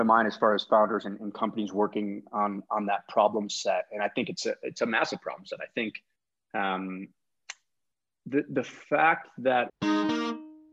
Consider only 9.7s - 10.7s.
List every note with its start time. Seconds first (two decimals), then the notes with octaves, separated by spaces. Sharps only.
9.82 G#3 D#4
10.09 A#3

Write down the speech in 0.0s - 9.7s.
mind as far as founders and, and, companies working on on that problem set, and I think it's a it's a massive problem set. I think um, the the fact that